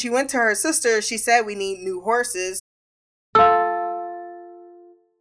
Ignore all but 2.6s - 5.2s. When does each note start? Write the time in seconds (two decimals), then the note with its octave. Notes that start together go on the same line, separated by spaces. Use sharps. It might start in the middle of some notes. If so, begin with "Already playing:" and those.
3.35 F4 A4 E6